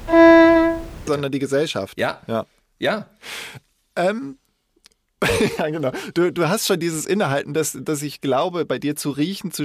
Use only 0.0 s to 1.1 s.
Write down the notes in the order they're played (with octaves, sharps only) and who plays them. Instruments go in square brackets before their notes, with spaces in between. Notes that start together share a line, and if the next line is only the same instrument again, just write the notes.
[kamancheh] E4